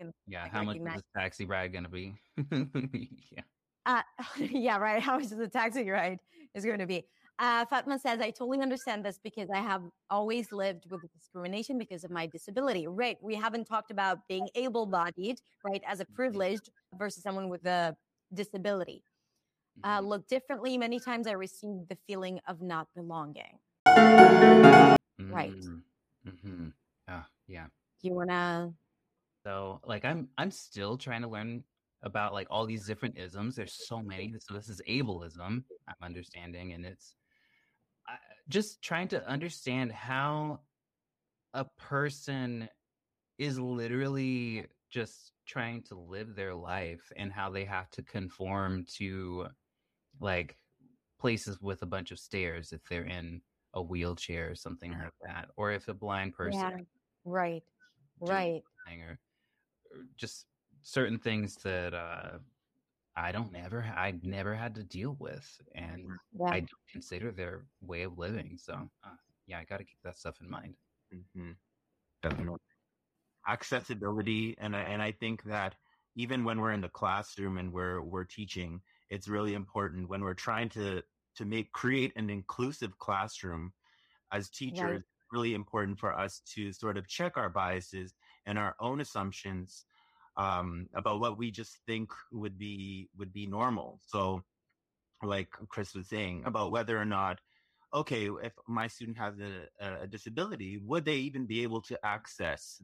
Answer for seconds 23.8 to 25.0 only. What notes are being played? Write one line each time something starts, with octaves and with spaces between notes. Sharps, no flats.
F#5
A3 F5
F#3 F#5
A3
C#3 F5
F#5